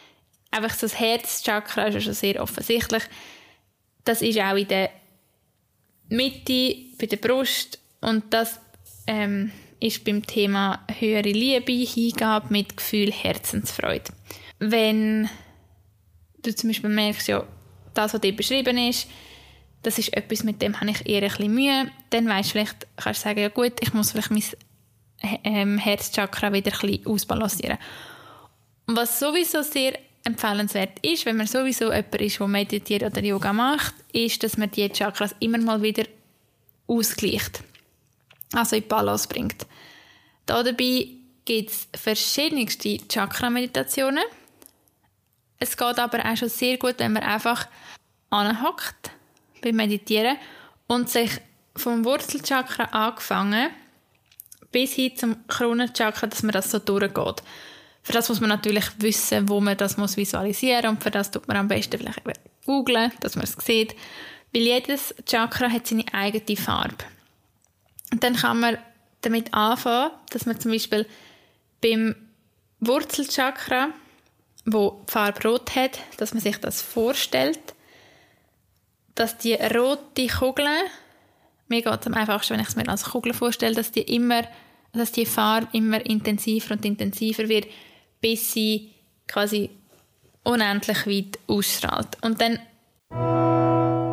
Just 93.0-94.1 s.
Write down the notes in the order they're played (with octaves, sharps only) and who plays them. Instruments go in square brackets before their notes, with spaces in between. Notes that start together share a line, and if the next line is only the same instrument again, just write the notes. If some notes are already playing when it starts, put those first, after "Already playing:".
[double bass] B2 E4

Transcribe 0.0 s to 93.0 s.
einfach so das Herzchakra ist ja schon sehr offensichtlich. Das ist auch in der Mitte, bei der Brust und das ähm, ist beim Thema höhere Liebe, Hingabe mit Gefühl, Herzensfreude. Wenn du zum Beispiel merkst, ja, das, was dir beschrieben ist, das ist etwas, mit dem habe ich eher ein bisschen Mühe, dann weißt du vielleicht, kannst du sagen, ja gut, ich muss vielleicht mein ähm, Herzchakra wieder ein bisschen ausbalancieren. Und was sowieso sehr empfehlenswert ist, wenn man sowieso jemand ist, der meditiert oder Yoga macht, ist, dass man die Chakras immer mal wieder ausgleicht. Also in Balance bringt. Da dabei gibt es verschiedenste Chakra-Meditationen. Es geht aber auch schon sehr gut, wenn man einfach anhockt beim Meditieren und sich vom Wurzelchakra angefangen bis hin zum Kronenchakra, dass man das so durchgeht. Für das muss man natürlich wissen, wo man das muss visualisieren und für das tut man am besten vielleicht eben googlen, dass man es sieht. Weil jedes Chakra hat seine eigene Farbe. Und dann kann man damit anfangen, dass man zum Beispiel beim Wurzelchakra, wo die Farbe rot hat, dass man sich das vorstellt, dass die rote Kugel, mir geht es am einfachsten, wenn ich es mir als Kugel vorstelle, dass die immer, dass die Farbe immer intensiver und intensiver wird, bis sie quasi unendlich weit ausstrahlt. Und dann